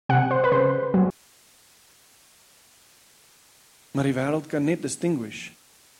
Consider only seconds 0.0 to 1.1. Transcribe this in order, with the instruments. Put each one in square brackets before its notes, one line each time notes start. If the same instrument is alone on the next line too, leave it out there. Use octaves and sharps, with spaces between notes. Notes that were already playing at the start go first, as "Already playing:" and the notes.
[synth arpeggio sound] C3 F#5
C5
B4
C#3 C5
F#3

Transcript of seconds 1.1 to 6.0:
Maar die wêreld kan net distinguish